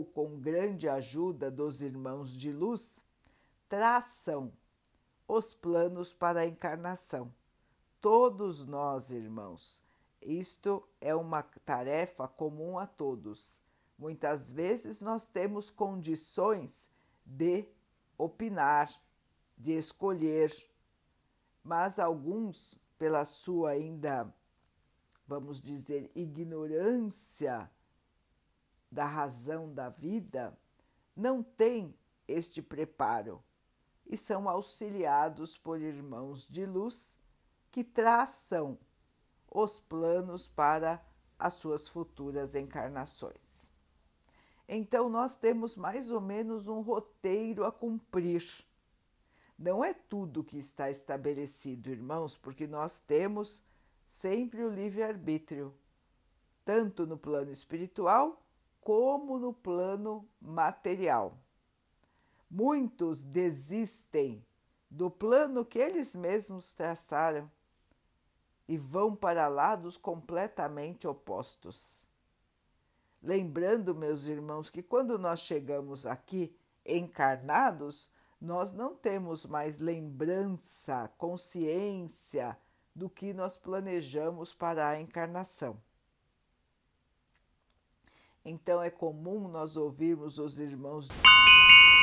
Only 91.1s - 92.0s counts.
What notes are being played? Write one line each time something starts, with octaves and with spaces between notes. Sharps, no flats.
C6 D#6 F#6 C#7 F7
D#7 F#7
C#7 F7